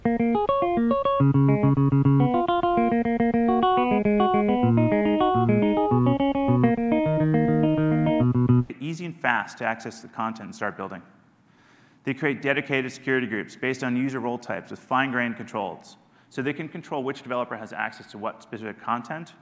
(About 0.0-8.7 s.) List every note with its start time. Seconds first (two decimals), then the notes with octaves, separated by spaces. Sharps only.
0.05 A#3
0.20 A#3
0.35 G#4
0.49 C#5
0.62 F4
0.77 A#3
0.91 C#5
1.05 C#5
1.20 C#3
1.34 C#3
1.49 G#3
1.63 C#3
1.77 C#3
1.92 C#3
2.05 C#3
2.20 B3
2.34 F4
2.48 F4
2.63 F4
2.77 A#3
2.92 A#3
3.05 A#3
3.20 A#3
3.34 A#3
3.48 F#4
3.63 F#4
3.77 B3
3.91 G#3
4.05 G#3
4.20 F#4
4.34 G#3
4.49 B3
4.63 A#2
4.77 D#4
4.92 G#3
5.05 D#4
5.21 F#4
5.35 A#2
5.49 G#3
5.62 D#4
5.77 G#4
5.91 B2
6.06 C#4
6.20 C#4
6.35 C#4
6.48 B2
6.64 A#3
6.77 A#3
6.92 D#4
7.06 D#3
7.20 D#3
7.34 A#3
7.48 D#3
7.63 D#4
7.78 D#3
7.91 A#3
8.06 D#4
8.20 B2
8.35 B2
8.49 B2